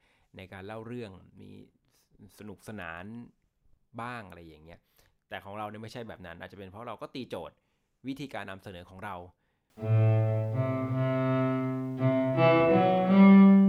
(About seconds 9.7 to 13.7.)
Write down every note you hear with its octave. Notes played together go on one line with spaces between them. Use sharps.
A2
C3
C3
C3
E3
F#3
G3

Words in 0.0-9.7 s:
ในการเล่าเรื่องมีสนุกสนานบ้างอะไรอย่างเงี้ยแต่ของเราเนี่ยไม่ใช่แบบนั้น อาจจะเป็นเพราะเราก็ตีโจทย์วิธีการนำเสนอของเรา